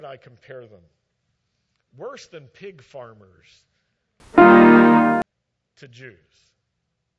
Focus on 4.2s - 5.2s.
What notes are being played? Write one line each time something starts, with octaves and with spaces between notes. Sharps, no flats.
D#3 G3 A#3 D#4 F4